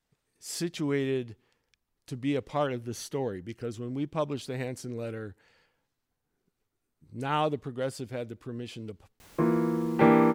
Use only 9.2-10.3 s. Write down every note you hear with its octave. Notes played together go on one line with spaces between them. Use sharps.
E3 A#3 F4
E3 A#3 D4 G4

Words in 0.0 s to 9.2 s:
situated to be a part of this story because when we published the Hansen letter, now the progressive had the permission to,